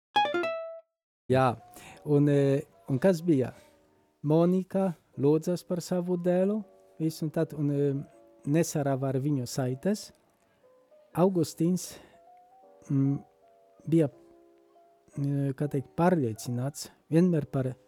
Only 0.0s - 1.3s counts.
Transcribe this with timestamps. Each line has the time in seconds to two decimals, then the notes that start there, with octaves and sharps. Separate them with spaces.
0.16 G#5
0.25 D5
0.34 F4
0.43 E5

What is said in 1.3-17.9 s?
Jā, un, un kas bija? Monika lūdzas par savu dēlu, visu, un tad un, nesarāva ar viņu saites. Augustīns mm, bija kā teikt, pārliecināts vienmēr par